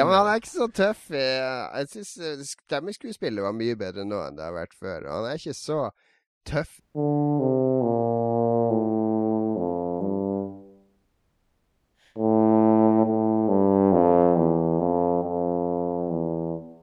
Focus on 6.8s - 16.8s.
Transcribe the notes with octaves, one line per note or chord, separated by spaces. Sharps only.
D3
C3
A#2
A2
F2
G2
A2
A2
G2
F2
E2
F2
F2
E2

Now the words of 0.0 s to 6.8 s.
men han er ikke så tøff. Jeg syns eh, stemmeskuespillet var mye bedre nå enn det har vært før. Og han er ikke så tøff